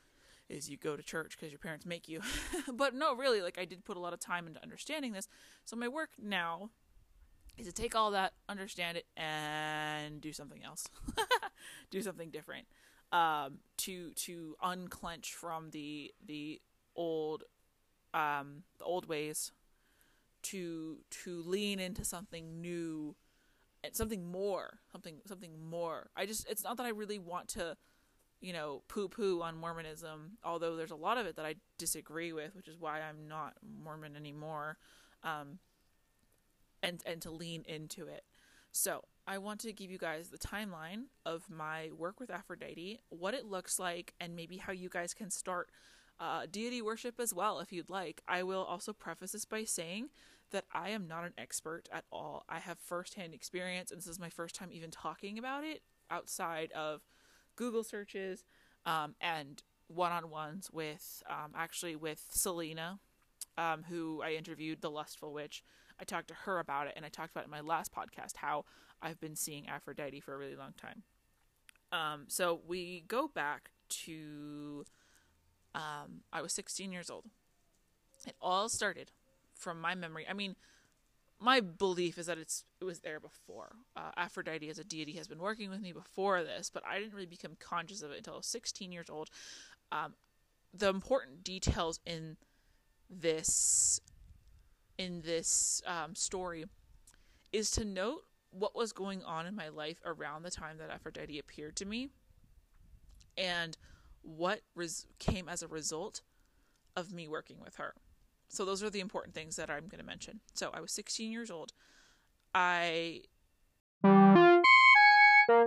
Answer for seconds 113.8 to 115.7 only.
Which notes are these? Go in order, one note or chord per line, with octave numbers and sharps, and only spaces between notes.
E3 G3
F4
C6 C#7
G#5
A#3